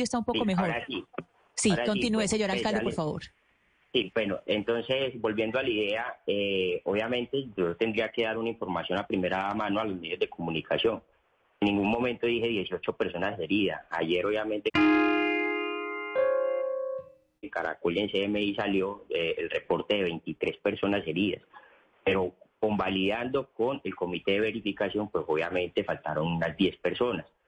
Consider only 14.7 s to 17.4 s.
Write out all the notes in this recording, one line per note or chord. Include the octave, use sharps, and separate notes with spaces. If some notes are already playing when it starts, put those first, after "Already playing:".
D#4 F4 G#4
C5 C#5